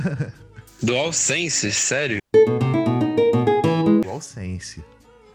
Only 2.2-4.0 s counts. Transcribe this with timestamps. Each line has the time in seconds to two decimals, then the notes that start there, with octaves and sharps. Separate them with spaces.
2.34 A4
2.47 B2
2.61 C3
2.74 E4
2.86 B2
3.01 D#4
3.17 A#4
3.33 B2
3.47 G#4
3.64 E3
3.86 G#3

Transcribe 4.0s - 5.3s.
DualSense.